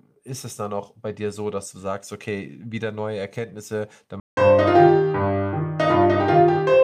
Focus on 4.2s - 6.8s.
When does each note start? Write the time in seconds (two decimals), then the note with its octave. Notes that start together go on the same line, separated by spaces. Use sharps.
4.37 G2 C5
4.59 D#4
4.67 F4
4.75 D#3 G4
5.14 G2
5.53 D#3
5.80 D#4
5.90 G2 F4
6.10 D#4
6.20 G4
6.28 D#3 F4
6.48 G4
6.67 C5